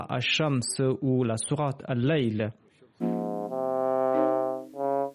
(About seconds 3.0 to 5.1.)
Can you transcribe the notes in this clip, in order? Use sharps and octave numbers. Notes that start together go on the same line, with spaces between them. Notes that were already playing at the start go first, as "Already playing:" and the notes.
Already playing: G#2 F3 A#3 C#4 F4
C3
C4 D#4 A#4 C#5
C#3